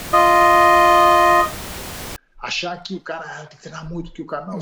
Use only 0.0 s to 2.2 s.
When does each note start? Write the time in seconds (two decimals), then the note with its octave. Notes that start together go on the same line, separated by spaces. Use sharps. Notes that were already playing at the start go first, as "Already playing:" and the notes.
0.13 F4 D#5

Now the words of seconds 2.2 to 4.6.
achar que o cara tem que treinar muito, que o cara não.